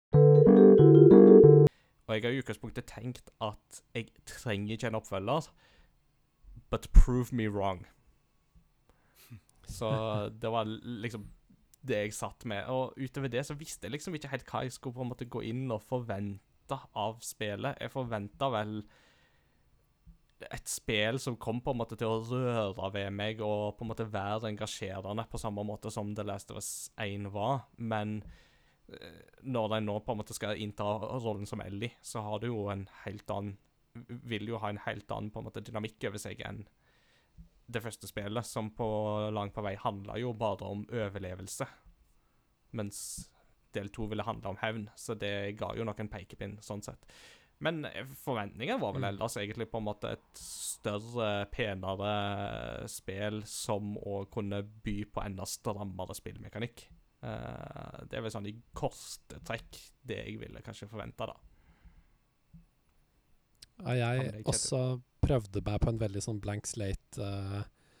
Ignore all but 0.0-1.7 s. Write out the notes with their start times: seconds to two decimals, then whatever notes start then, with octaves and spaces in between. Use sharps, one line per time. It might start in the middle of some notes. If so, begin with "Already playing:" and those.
0.13 D3 A4 B4
0.35 G#4 A#4
0.46 G3 B3 D4
0.57 G4 A4
0.78 D3 E4 F#4
0.95 F4 G4
1.11 G3 B3 D4 G#4 A#4
1.27 G4 A4
1.43 D3